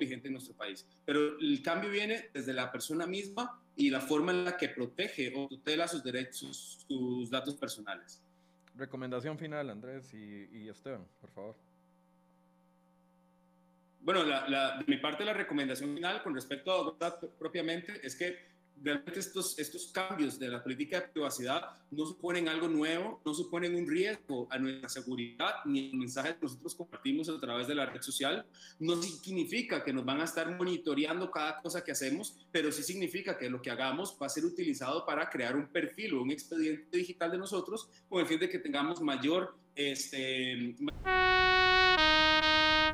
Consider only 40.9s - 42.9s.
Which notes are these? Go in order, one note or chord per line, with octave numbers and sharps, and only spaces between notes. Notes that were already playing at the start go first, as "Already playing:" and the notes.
F#4
D#4
D#4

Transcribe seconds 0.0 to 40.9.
vigente en nuestro país. Pero el cambio viene desde la persona misma y la forma en la que protege o tutela sus derechos, sus datos personales. Recomendación final, Andrés y, Esteban, por favor. Bueno, de mi parte la recomendación final con respecto a propiamente es que realmente estos, estos cambios de la política de privacidad no suponen algo nuevo, no suponen un riesgo a nuestra seguridad ni el mensaje que nosotros compartimos a través de la red social. No significa que nos van a estar monitoreando cada cosa que hacemos, pero sí significa que lo que hagamos va a ser utilizado para crear un perfil o un expediente digital de nosotros con el fin de que tengamos mayor, este,